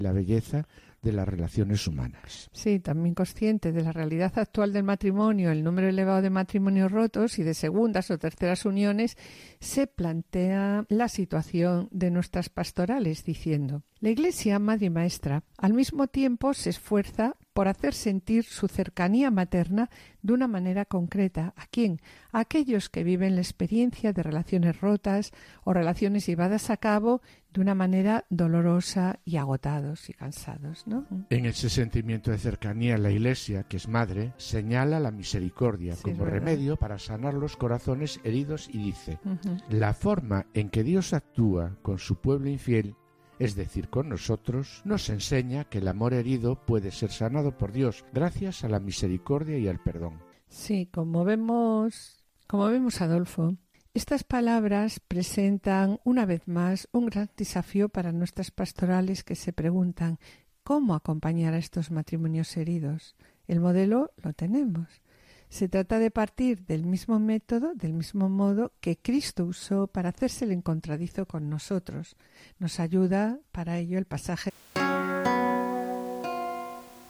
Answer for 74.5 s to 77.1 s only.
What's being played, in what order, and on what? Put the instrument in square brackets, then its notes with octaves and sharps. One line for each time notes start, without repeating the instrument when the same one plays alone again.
[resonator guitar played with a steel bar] F#3 C#4 [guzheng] C#5
[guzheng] B3
[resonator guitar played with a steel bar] F4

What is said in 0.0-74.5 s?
la belleza de las relaciones humanas. Sí, también consciente de la realidad actual del matrimonio, el número elevado de matrimonios rotos y de segundas o terceras uniones, se plantea la situación de nuestras pastorales diciendo la Iglesia, Madre y Maestra, al mismo tiempo se esfuerza por hacer sentir su cercanía materna de una manera concreta. ¿A quién? A aquellos que viven la experiencia de relaciones rotas o relaciones llevadas a cabo de una manera dolorosa y agotados y cansados, ¿no? En ese sentimiento de cercanía, la Iglesia, que es madre, señala la misericordia como remedio para sanar los corazones heridos y dice: La forma en que Dios actúa con su pueblo infiel es decir, con nosotros, nos enseña que el amor herido puede ser sanado por Dios gracias a la misericordia y al perdón. Sí, como vemos, como vemos Adolfo, estas palabras presentan una vez más un gran desafío para nuestras pastorales que se preguntan cómo acompañar a estos matrimonios heridos. El modelo lo tenemos. Se trata de partir del mismo método, del mismo modo que Cristo usó para hacerse el encontradizo con nosotros. Nos ayuda para ello el pasaje